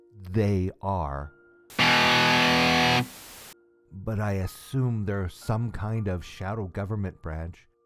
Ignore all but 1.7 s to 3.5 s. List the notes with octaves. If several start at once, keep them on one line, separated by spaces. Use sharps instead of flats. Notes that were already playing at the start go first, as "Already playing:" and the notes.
B2 E3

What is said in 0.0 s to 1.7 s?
they are,